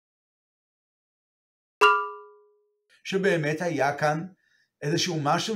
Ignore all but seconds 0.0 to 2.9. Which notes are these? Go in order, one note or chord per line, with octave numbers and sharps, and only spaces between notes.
G#4 B5 D6 F6 F7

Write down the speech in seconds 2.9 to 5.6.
שבאמת היה כאן איזשהו משהו